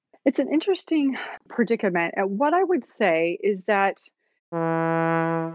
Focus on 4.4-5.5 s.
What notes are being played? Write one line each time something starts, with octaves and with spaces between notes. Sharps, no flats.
E3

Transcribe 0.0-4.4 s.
It's an interesting predicament. And what I would say is that